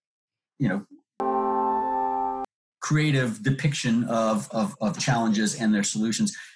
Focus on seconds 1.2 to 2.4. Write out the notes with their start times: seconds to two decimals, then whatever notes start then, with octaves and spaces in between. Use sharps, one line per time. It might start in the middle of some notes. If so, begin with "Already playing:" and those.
Already playing: A3 C4 G4
1.33 A5
1.83 C4 G4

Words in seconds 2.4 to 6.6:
creative depiction of, of, of challenges and their solutions,